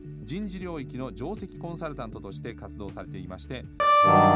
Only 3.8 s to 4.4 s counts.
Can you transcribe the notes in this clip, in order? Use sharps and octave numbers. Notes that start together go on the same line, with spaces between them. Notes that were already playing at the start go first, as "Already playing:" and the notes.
Already playing: D5
G2 D#3 F#3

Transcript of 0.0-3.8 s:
人事領域の上席コンサルタントとして活動されていまして